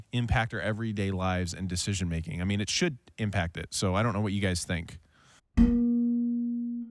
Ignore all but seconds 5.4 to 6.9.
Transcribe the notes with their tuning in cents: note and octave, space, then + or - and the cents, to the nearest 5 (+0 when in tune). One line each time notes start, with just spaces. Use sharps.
A#3 +35